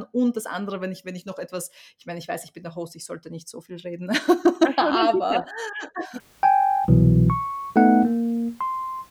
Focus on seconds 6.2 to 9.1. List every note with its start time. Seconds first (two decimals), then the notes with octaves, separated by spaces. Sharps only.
6.43 G5 G#5
6.88 C2 B2 E3 F#3
7.30 C#6
7.76 A3 B3 D#4 A4 F#5
8.05 A#3
8.61 C6